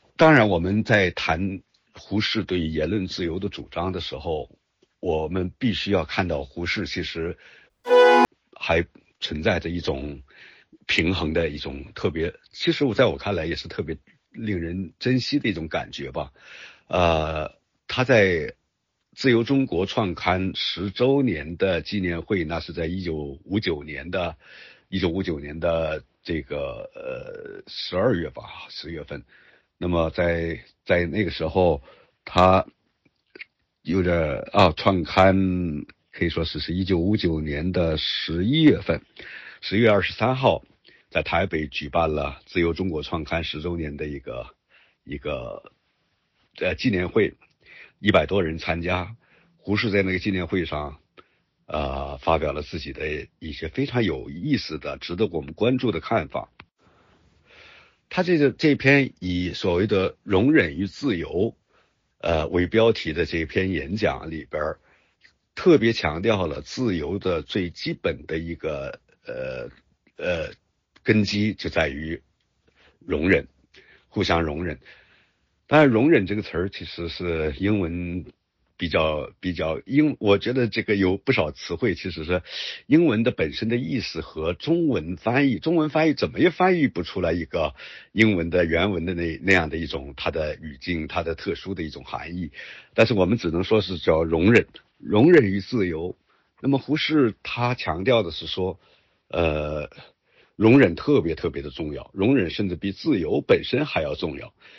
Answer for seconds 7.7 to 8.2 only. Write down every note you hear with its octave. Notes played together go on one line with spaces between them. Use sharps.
B3 F4 G#4 B4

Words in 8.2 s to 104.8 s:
还存在着一种平衡的一种特别，其实我在我看来也是特别令人珍惜的一种感觉吧。呃，他在自由中国创刊十周年的纪念会，那是在一九五九年的，一九五九年的这个呃十二月吧，十月份。那么在在那个时候，他有点啊，创刊可以说是是一九五九年的十一月份，十月二十三号，在台北举办了自由中国创刊十周年的一个一个呃纪念会，一百多人参加。胡适在那个纪念会上，呃，发表了自己的一些非常有意思的、值得我们关注的看法。他这个这篇以所谓的“容忍与自由”呃为标题的这篇演讲里边，特别强调了自由的最基本的一个呃呃根基就在于容忍，互相容忍。当然，“容忍”这个词儿其实是英文。比较比较英，我觉得这个有不少词汇，其实是英文的本身的意思和中文翻译，中文翻译怎么也翻译不出来一个英文的原文的那那样的一种它的语境，它的特殊的一种含义。但是我们只能说是叫容忍，容忍与自由。那么胡适他强调的是说，呃，容忍特别特别的重要，容忍甚至比自由本身还要重要，